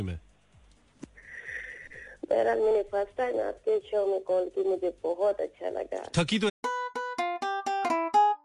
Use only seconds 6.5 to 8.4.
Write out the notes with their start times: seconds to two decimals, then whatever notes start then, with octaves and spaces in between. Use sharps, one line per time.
6.64 B4
6.95 B4
7.18 F4
7.42 G4
7.66 G4
7.85 F4
7.90 E4
8.14 G#4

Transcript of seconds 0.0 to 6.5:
में। बहरहाल, मैंने फ़र्स्ट टाइम आपके शो में कॉल की, मुझे बहुत अच्छा लगा। थकी तो